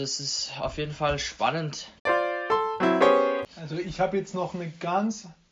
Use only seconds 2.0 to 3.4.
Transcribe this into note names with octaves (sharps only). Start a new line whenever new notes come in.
F4 C5 D5
A4 C6
F#3 C4 E4
B3 C#4 G4 G#4 C5 C#5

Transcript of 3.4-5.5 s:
Also ich habe jetzt noch eine ganz